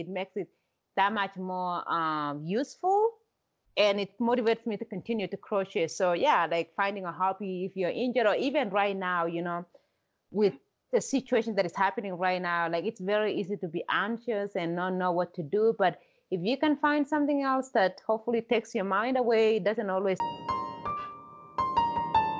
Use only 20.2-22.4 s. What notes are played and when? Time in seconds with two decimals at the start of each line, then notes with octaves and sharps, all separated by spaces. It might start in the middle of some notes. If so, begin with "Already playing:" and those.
Already playing: A#5
20.49 C6
20.85 D6
21.58 C6
21.77 A#5
21.96 A#5
22.14 A5